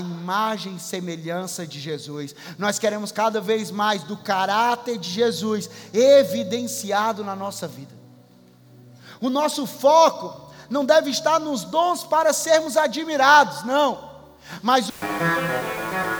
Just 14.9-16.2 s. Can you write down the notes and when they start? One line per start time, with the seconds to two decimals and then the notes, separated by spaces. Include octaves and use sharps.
15.02 G2
15.20 E3
15.36 C4
15.48 B2
15.62 A3
15.77 A2
15.91 F#3
16.04 A2